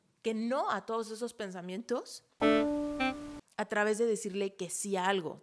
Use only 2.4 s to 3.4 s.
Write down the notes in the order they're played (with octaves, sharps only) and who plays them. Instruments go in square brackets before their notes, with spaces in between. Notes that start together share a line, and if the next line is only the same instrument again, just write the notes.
[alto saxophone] A3 [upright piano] D4
[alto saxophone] C4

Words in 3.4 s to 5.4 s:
A través de decirle que sí a algo.